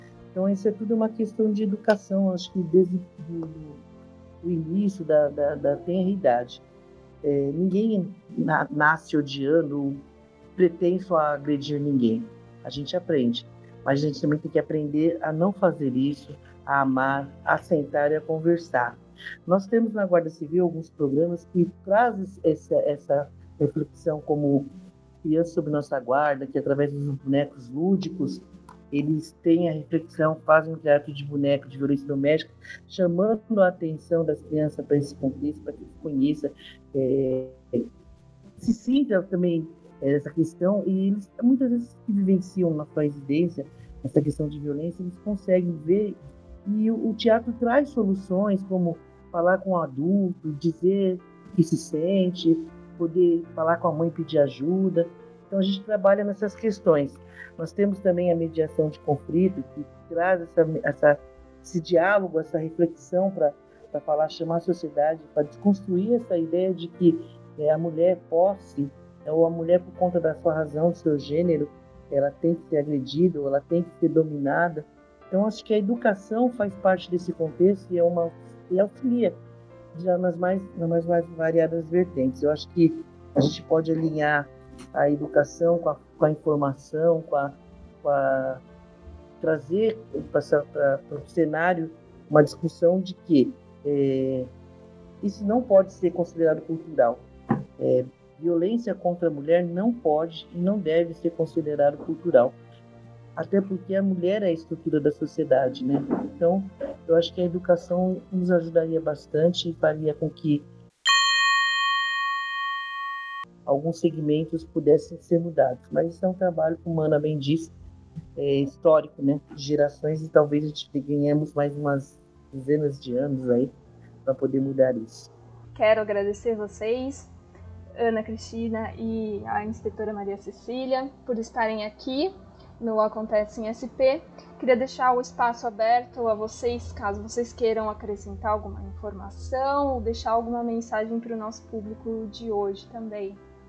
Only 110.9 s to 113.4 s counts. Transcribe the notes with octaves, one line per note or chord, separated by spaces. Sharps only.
C#6 A#6 G7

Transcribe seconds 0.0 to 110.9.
Então, isso é tudo uma questão de educação, acho que desde o início da, da, da tenra-idade. É, ninguém na, nasce odiando, pretenso a agredir ninguém. A gente aprende, mas a gente também tem que aprender a não fazer isso, a amar, a sentar e a conversar. Nós temos na Guarda Civil alguns programas que trazem essa, essa reflexão como Criança sob Nossa Guarda, que através dos bonecos lúdicos, eles têm a reflexão, fazem um teatro de boneco de violência doméstica, chamando a atenção das crianças para esse contexto, para que eles conheçam, é, se sinta também é, essa questão, e eles, muitas vezes que vivenciam na sua residência essa questão de violência, eles conseguem ver, e o, o teatro traz soluções como falar com o adulto, dizer que se sente, poder falar com a mãe, pedir ajuda. Então a gente trabalha nessas questões. Nós temos também a mediação de conflito, que traz essa, essa esse diálogo, essa reflexão para falar, chamar a sociedade, para desconstruir essa ideia de que é, a mulher posse, é, ou a mulher por conta da sua razão, do seu gênero, ela tem que ser agredida, ou ela tem que ser dominada. Então acho que a educação faz parte desse contexto e é uma e auxilia já nas mais, nas mais variadas vertentes. Eu acho que a gente pode alinhar a educação com a, com a informação, com a, com a trazer para o cenário uma discussão de que é, isso não pode ser considerado cultural. É, violência contra a mulher não pode e não deve ser considerado cultural até porque a mulher é a estrutura da sociedade, né? Então, eu acho que a educação nos ajudaria bastante e faria com que